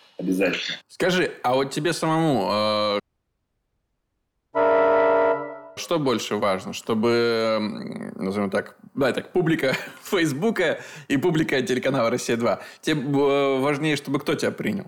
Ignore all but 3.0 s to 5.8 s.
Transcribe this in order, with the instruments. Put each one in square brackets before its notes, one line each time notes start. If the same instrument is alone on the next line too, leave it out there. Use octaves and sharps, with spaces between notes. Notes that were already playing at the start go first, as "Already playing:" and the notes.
[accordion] C#3 D4 A#4 E5 B5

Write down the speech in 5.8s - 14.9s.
что больше важно, чтобы, назовем так, да, так, публика Фейсбука и публика телеканала «Россия-2». Тебе э, важнее, чтобы кто тебя принял?